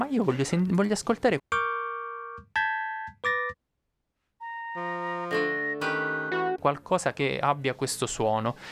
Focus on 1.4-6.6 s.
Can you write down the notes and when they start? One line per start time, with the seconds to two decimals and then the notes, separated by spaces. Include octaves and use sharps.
1.52 A#4 C#6 D6 F6 G6
2.56 A5 G6 G#6 B6
3.24 B4 D6 A6 A#6
4.41 A#5
4.76 F3
5.31 D3 A3 D4 A#6
5.81 D#3 C#4 G4 B4 F#6
6.32 E3 F#4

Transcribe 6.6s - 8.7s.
qualcosa che abbia questo suono.